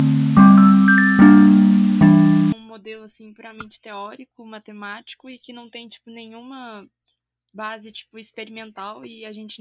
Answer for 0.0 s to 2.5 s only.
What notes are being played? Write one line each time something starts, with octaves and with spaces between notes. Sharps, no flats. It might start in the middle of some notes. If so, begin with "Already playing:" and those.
Already playing: D3 A3 C4
G3 C4 D6
E6
G6
A6
G3 A#3 D4
E3 G3 D4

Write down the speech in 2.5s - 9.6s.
um modelo assim puramente teórico, matemático e que não tem tipo nenhuma base tipo experimental e a gente